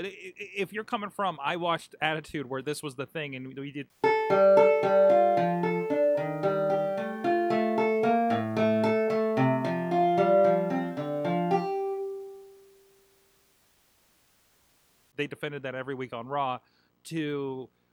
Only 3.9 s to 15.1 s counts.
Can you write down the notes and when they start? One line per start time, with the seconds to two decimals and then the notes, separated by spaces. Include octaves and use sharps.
4.04 A4
4.30 G3
4.57 A4
4.83 G3
5.10 F4
5.37 F3
5.63 A4
5.90 D4
6.17 D#3
6.43 G3
6.70 G4
6.97 A3
7.24 F4
7.50 A3
7.78 A4
8.03 A#3
8.30 A2
8.57 A3
8.84 A4
9.10 A3
9.37 C3
9.65 F3
9.91 F4
10.17 G3
10.44 F3
10.70 C4
10.97 D3
11.25 F3
11.51 G4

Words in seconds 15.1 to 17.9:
they defended that every week on Raw, to